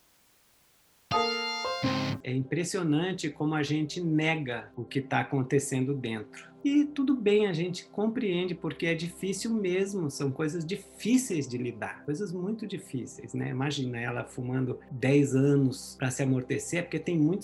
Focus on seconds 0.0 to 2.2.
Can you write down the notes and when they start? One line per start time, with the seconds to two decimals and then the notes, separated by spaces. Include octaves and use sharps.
1.12 A#3 A4 F5 D#6
1.65 C5
1.84 C#2 G#2 C4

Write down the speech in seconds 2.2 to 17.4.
é impressionante como a gente nega o que está acontecendo dentro. E tudo bem, a gente compreende porque é difícil mesmo, são coisas difíceis de lidar, coisas muito difíceis, né? Imagina ela fumando 10 anos para se amortecer, porque tem muito